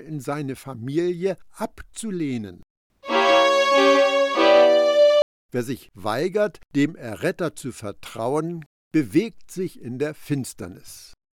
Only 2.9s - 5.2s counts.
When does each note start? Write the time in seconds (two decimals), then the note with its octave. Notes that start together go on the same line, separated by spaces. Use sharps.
3.10 A#3 E4 G4 C#5
3.73 C#4 G4
4.35 B3 E4 G4 D5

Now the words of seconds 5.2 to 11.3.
Wer sich weigert, dem Erretter zu vertrauen, bewegt sich in der Finsternis.